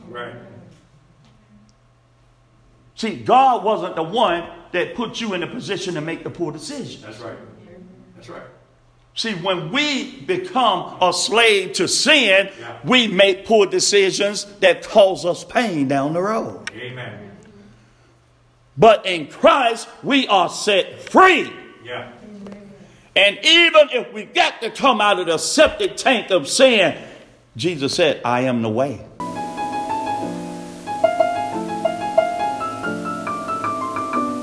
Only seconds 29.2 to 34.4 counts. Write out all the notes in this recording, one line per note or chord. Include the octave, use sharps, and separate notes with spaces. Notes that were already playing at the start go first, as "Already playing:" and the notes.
Already playing: F3 B3 D4 B5
G#5
G#5
G#5
A5
G#5
F3 B3 D4
G#5
F5
F5
G#5
F3 A3 E4 A5
G#5
F5
G#5
F5
G#5
E6
F3 A3 D4 F6
E6
D6
E6
D6
C6
D6
B2 B3 D4 D6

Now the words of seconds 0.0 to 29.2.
Right. See, God wasn't the one that put you in a position to make the poor decision. That's right. That's right. See, when we become a slave to sin, Yeah. we make poor decisions that cause us pain down the road. Amen. But in Christ, we are set free. Yeah. And even if we got to come out of the septic tank of sin, Jesus said, I am the way.